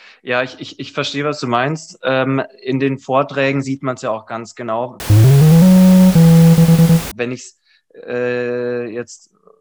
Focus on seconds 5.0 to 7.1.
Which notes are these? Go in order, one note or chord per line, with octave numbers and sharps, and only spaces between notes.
G#2
A2
C3
C#3
D#3
E3
F#3
E3
E3
E3
E3
E3